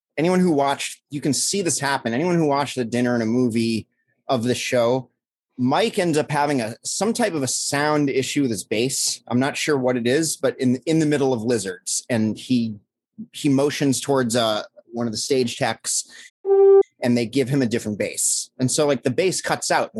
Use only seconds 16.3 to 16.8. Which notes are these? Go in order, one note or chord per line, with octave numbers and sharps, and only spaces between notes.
G4